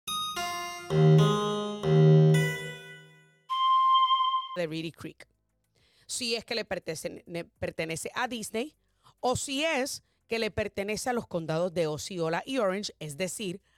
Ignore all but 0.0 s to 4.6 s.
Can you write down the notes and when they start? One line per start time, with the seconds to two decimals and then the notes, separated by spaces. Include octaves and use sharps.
0.08 D#6
0.37 F4
0.90 D#2
1.19 G#3
1.84 D#2
2.34 B4
3.50 C6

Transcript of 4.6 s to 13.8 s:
de Reedy Creek. Si es que le le pertenece a Disney o si es que le pertenece a los condados de Osceola y Orange, es decir,